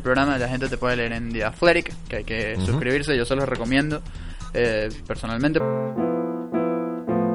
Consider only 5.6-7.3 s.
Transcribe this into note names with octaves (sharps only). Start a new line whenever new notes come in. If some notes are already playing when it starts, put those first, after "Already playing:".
Already playing: C3 A3 C4
F3 B3 E4
F3 B3 E4
A2 F3 B3